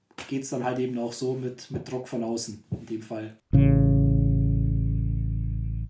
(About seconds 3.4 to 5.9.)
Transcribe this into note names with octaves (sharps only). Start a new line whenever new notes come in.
A1 C#3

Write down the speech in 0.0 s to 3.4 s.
geht es dann halt eben auch so mit, mit Druck von außen, in dem Fall